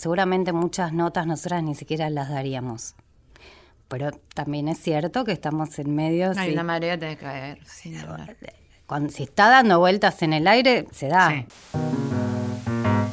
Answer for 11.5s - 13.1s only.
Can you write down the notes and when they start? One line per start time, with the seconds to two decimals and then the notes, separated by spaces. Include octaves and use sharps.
11.74 B2 D#3
11.92 A#2 C#3
12.11 G#2 B2
12.67 A#2
12.84 G#2 B2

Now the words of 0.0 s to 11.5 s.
Seguramente muchas notas nosotras ni siquiera las daríamos. Pero también es cierto que estamos en medios. hay una marea de caer, hablar. cuando, si está dando vueltas en el aire, se da, Sí.